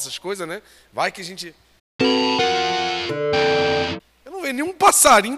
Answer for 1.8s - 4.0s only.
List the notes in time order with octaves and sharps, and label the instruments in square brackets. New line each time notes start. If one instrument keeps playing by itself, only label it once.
[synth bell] C4 A4 B4 [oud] F#4 [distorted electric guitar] A5 B5
[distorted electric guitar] F4 A4 [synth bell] A#4 [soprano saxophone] F#5
[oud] D3
[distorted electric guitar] F2 E3 [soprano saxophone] G5